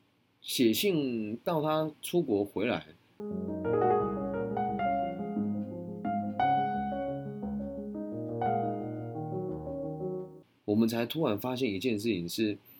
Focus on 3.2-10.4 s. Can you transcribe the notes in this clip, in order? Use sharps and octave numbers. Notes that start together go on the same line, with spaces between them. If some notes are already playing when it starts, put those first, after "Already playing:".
Already playing: G#3
F#2
D#4
A#2 A#4
G#4
G#3 F#4
G#4
C2
C#4
A#2 A#4
G#3
F#5
C2
F5
C#4
F3
G#3
G#2
C4
F3
G#3
G#2 F5
C4
C#3 F#5
G#3
C#2
C#4
C#3
G#3
C#2
C#4
G#3
D#4
A#2
A#2
F#5
G#3 F5
D#4
A#2
A#2
D#3
F#3
D#2
C#4
D#3
F#3